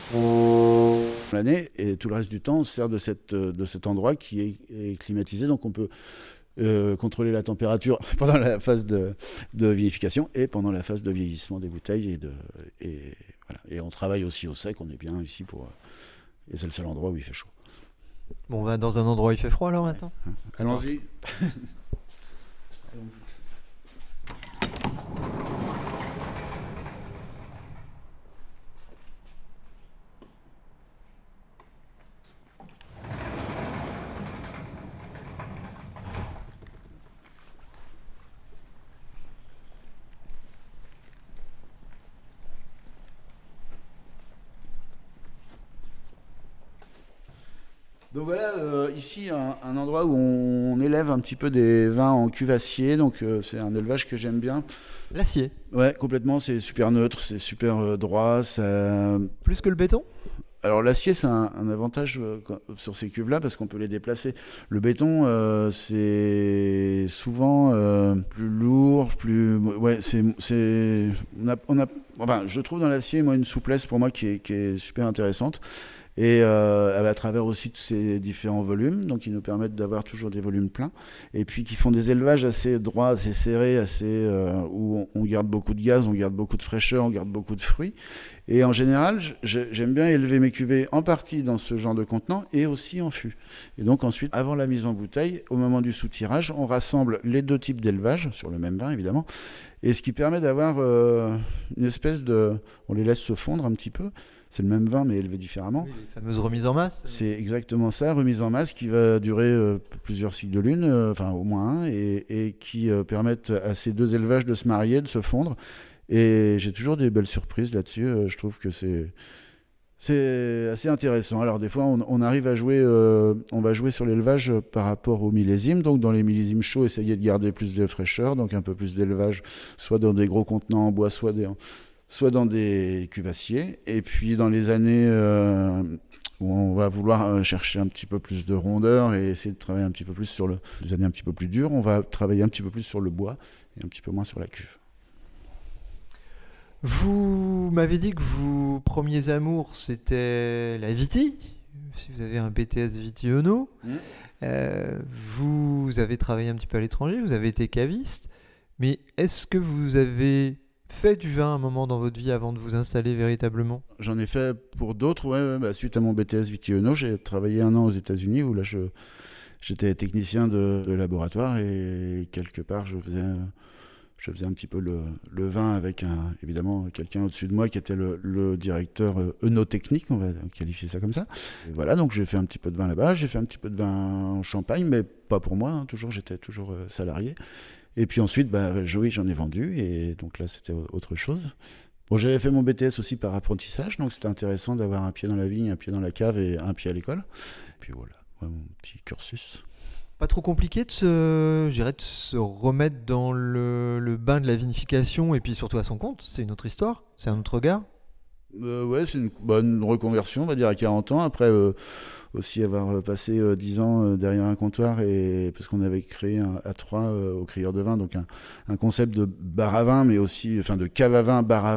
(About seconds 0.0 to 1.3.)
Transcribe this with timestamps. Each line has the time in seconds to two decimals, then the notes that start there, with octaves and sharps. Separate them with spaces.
0.12 A#2